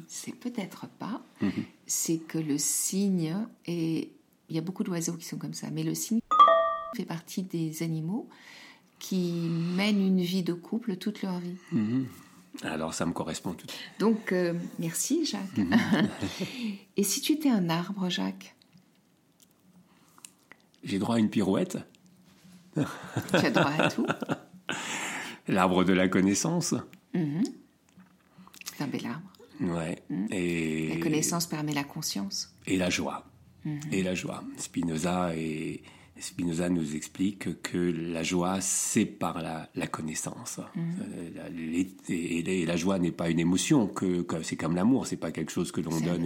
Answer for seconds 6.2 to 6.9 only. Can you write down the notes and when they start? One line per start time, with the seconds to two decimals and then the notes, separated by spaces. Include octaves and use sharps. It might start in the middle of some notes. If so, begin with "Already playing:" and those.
6.31 D#6
6.39 D6
6.48 E5